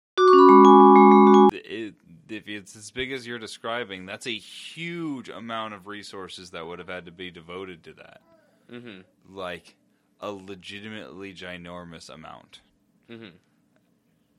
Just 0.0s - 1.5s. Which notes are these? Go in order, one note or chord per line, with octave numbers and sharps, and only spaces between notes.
F#4 D6
C#6
C#4
B5
G#3 B5
G#3 G#5
G#3
G#3
G#3
F#4
G#5